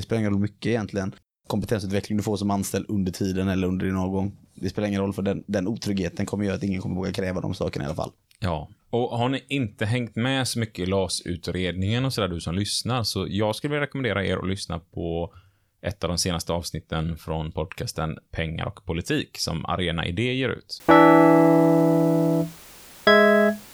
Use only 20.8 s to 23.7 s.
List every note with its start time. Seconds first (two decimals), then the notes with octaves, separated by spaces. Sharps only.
20.89 E3 D4 E5
23.07 G#3 E5 G#6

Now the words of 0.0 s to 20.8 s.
Det spelar ingen roll mycket egentligen. Kompetensutveckling du får som anställd under tiden eller under din avgång. Det spelar ingen roll för den, den otryggheten kommer göra att ingen kommer våga kräva de sakerna i alla fall. Ja. Och har ni inte hängt med så mycket i LAS-utredningen och sådär, du som lyssnar, så jag skulle vilja rekommendera er att lyssna på ett av de senaste avsnitten från podcasten Pengar och politik, som Arena Idé ger ut,